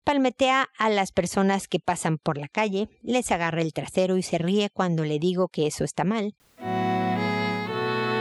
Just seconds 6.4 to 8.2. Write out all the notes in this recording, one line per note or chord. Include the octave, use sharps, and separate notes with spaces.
A2 F#3 B3 E4 F#4
G#4
B2 A3 E4 F#4 A4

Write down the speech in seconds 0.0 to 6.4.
Palmetea a las personas que pasan por la calle, les agarra el trasero y se ríe cuando le digo que eso está mal.